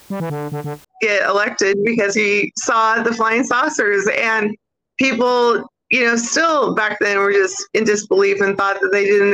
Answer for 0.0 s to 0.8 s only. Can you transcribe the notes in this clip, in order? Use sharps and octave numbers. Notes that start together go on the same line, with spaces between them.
G3
E3
D3
D3
D3